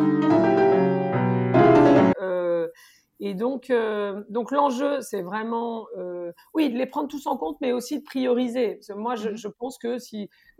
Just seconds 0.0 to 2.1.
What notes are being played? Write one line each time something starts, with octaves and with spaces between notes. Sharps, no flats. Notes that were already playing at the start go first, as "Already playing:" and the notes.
Already playing: D3 G3 D#4
D#4
A#2 F#3 E4
G4
G4
C#3 F#3
B2 F#3
C3 E3 G#3 F4
E4
D4
C#4
A2 F#3 C#4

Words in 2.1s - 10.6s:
Euh, et donc, euh, donc l'enjeu, c'est vraiment, euh, oui, de les prendre tous en compte, mais aussi de prioriser. Parce que moi, je, mmh je pense que si,